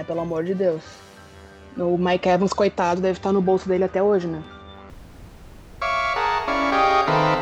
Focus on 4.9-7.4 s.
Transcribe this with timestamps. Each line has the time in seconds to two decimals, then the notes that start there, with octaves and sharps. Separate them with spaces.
5.82 C#5 E5 F5 C#6 D6
6.16 G#4 A#4 F#5 A5
6.48 C#4 E4 D5 F5 C#6
6.72 G4 G#4 C#5 D#5 F5 G5
7.07 D#3 C4 A4 B4 E5 F5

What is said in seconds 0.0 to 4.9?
Pelo amor de Deus. O Mike Evans, coitado, deve estar no bolso dele até hoje, né?